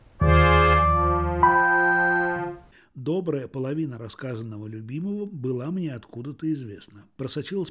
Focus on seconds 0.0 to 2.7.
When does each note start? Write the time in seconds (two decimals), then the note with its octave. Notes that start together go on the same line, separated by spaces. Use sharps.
0.21 D#2 F4 G#4 C5 D5
0.78 F3
1.43 G5 B5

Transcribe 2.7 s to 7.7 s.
Добрая половина рассказанного любимого была мне откуда-то известна. Просочилась